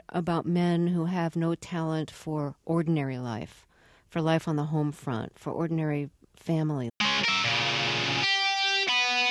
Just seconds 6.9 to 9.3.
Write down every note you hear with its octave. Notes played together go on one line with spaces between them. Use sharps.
G#3 C#4
A#4 E5
A#2 C#3
G4
F#5 B5